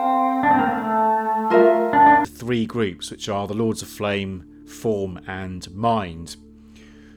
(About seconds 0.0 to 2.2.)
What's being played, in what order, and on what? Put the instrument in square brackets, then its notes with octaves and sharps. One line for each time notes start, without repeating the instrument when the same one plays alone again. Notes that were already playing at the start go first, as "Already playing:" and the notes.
Already playing: [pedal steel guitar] C4 [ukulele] A4 F5
[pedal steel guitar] D4
C4
A#3
A3
[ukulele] F4 A#4 E5
[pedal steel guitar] D4
D4